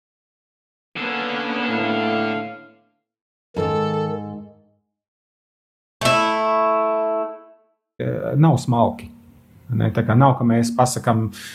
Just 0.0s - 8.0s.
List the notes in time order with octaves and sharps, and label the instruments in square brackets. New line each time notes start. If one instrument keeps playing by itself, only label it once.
[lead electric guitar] D3 A4 [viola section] A#3 B3 C#4
[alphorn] A2 [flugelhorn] F5
[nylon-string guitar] F2 G#2 [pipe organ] D#3 [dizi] A4
[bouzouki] A3 E4